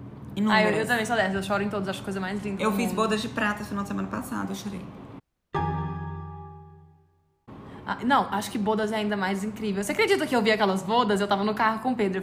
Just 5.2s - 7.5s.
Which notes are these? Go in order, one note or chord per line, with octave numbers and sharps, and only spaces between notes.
F2 D#3 E4 G4 G#5 D6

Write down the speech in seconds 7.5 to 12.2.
Ah, não, acho que bodas é ainda mais incrível. Você acredita que eu vi aquelas bodas? Eu tava no carro com o Pedro.